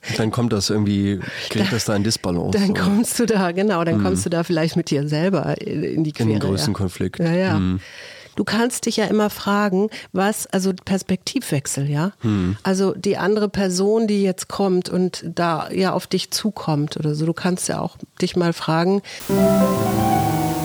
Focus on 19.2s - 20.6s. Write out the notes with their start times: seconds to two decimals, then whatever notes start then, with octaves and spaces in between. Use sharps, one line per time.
19.29 G3
19.37 E5
19.46 G3
19.60 G3 C5
19.76 A2
19.86 F#5
19.93 A2 G5
20.09 D#3 F#5
20.25 E2
20.40 D#3